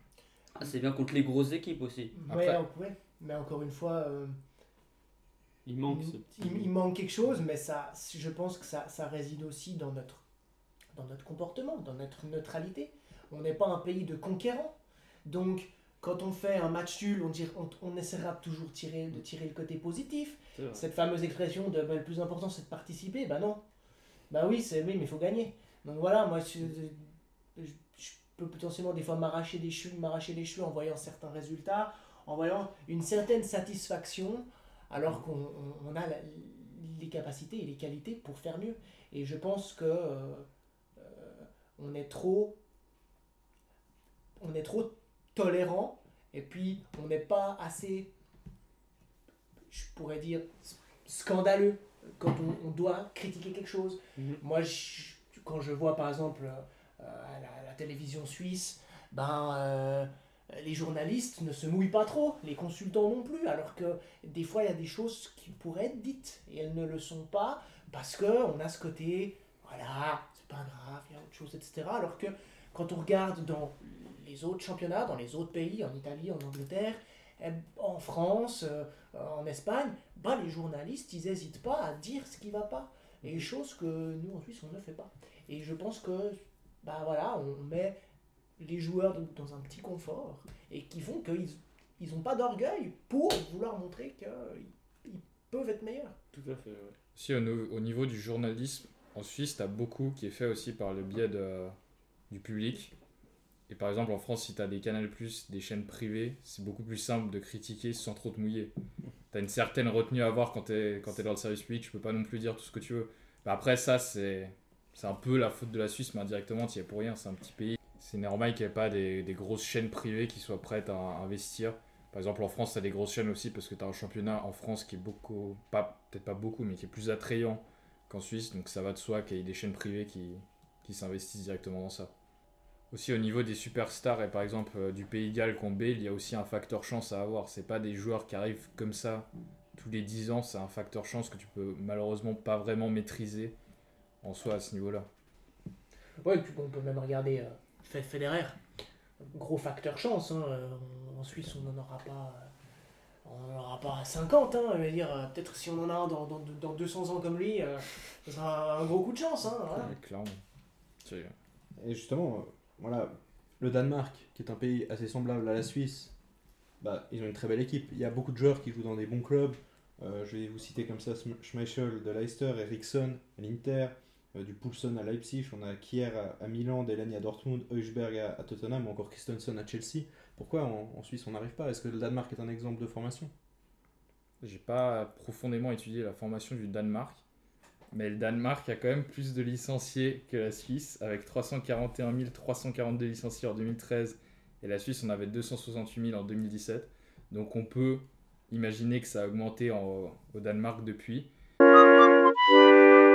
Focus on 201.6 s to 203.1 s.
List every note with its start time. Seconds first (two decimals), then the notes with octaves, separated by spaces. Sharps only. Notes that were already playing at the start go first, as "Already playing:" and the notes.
Already playing: C#4 F4 A#4 C#5
201.75 D#6
201.98 D6
202.23 C6
202.36 B5
202.48 D4 G4 B4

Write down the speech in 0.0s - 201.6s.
assez bien contre les grosses équipes aussi. Après- Ouais, ouais. mais encore une fois, euh, Il manque ce petit. il- il manque quelque chose, mais ça, je pense que ça, ça réside aussi dans notre, dans notre comportement, dans notre neutralité. On n'est pas un pays de conquérants. Donc, quand on fait un match nul, on, dir- on, on essaiera toujours tirer, de tirer le côté positif. Cette fameuse expression de bah, le plus important c'est de participer, bah non. Bah oui, c'est oui, mais il faut gagner. Donc voilà, moi je, je- je peux potentiellement des fois m'arracher les cheveux, m'arracher les cheveux en voyant certains résultats, en voyant une certaine satisfaction, alors qu'on on- on a la- les capacités et les qualités pour faire mieux. Et je pense que euh, euh, on est trop, on est trop tolérant, et puis on n'est pas assez je pourrais dire, scandaleux quand on, on doit critiquer quelque chose. Mhm. Moi, je- quand je vois par exemple euh, la, télévision suisse, ben, euh, les journalistes ne se mouillent pas trop, les consultants non plus, alors que des fois il y a des choses qui pourraient être dites et elles ne le sont pas parce qu'on a ce côté, voilà, c'est pas grave, il y a autre chose, etc. Alors que quand on regarde dans les autres championnats, dans les autres pays, en Italie, en Angleterre, eh, en France, euh, en Espagne, bah, les journalistes, ils n'hésitent pas à dire ce qui va pas. Et chose que nous, en Suisse, on ne fait pas. Et je pense que, bah voilà, on met les joueurs dans, un petit confort et qui font qu'ils ils n'ont pas d'orgueil pour vouloir montrer qu'ils ils peuvent être meilleurs. Tout à fait, ouais. Si au niveau du journalisme, en Suisse, tu as beaucoup qui est fait aussi par le biais de, du public. Et par exemple, en France, si tu as des Canal+, des chaînes privées, c'est beaucoup plus simple de critiquer sans trop te mouiller. Tu as une certaine retenue à avoir quand tu es, dans le service public, tu peux pas non plus dire tout ce que tu veux. Après, ça, c'est un peu la faute de la Suisse, mais indirectement, tu es pour rien, c'est un petit pays. C'est normal qu'il n'y ait pas des, grosses chaînes privées qui soient prêtes à investir. Par exemple, en France, tu as des grosses chaînes aussi parce que tu as un championnat en France qui est beaucoup, peut-être pas beaucoup, mais qui est plus attrayant qu'en Suisse. Donc ça va de soi qu'il y ait des chaînes privées qui, qui s'investissent directement dans ça. Aussi au niveau des superstars et par exemple euh, du Pays Galles qu'on B, il y a aussi un facteur chance à avoir. C'est pas des joueurs qui arrivent comme ça tous les 10 ans, c'est un facteur chance que tu peux malheureusement pas vraiment maîtriser en soi à ce niveau-là. Ouais, et puis bon, on peut même regarder euh, Fe- Federer. Gros facteur chance. hein, euh, En Suisse, on n'en aura pas. euh, On n'en aura pas 50, hein, je veux dire, peut-être si on en a un dans, dans, dans 200 ans comme lui, euh, ce sera un gros coup de chance. Hein, voilà. Ouais, clairement. Et justement, voilà, le Danemark, qui est un pays assez semblable à la Suisse, bah, ils ont une très belle équipe. Il y a beaucoup de joueurs qui jouent dans des bons clubs. Euh, je vais vous citer comme ça Schm- Schmeichel de Leicester, Eriksson à l'Inter, euh, du Poulsen à Leipzig, on a Kier à, Milan, Delaney à Dortmund, Heusberg à, à Tottenham, ou encore Christensen à Chelsea. Pourquoi en, en Suisse on n'arrive pas? Est-ce que le Danemark est un exemple de formation? J'ai pas profondément étudié la formation du Danemark, mais le Danemark a quand même plus de licenciés que la Suisse, avec 341 342 licenciés en 2013, et la Suisse en avait 268 000 en 2017. Donc on peut imaginer que ça a augmenté en- au Danemark depuis,